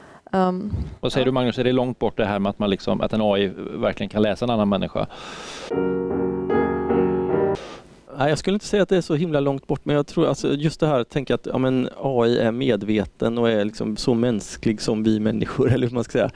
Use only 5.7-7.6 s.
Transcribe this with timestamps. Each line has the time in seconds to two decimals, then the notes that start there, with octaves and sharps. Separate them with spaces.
5.71 D#2 C#3 F#3 A#3 A#4
6.10 D#2 C#3 F#3 A#3
6.50 D#2 C#3 F#3 A#3 G#4
6.89 D#2 C#3 F#3 A#3
7.29 G2 D#3 G3 A#3